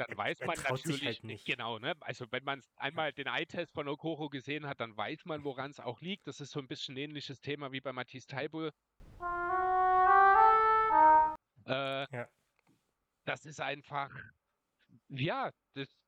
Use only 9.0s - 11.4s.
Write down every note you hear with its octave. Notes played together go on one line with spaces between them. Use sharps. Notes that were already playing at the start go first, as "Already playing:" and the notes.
F4
F#4
G4
A4
D#4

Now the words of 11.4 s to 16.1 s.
Äh, ja. Das ist einfach, ja, das,